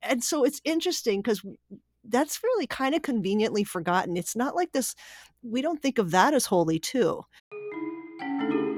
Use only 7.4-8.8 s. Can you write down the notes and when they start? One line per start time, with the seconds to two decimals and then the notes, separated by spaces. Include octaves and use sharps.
7.52 G#4
7.72 D#4 E4
8.19 C#4 F#5 G5
8.39 A3 D4 D#4 A4
8.50 D4 E4 G4 G#4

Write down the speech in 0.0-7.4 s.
and so it's interesting because that's really kind of conveniently forgotten. It's not like this, we don't think of that as holy too.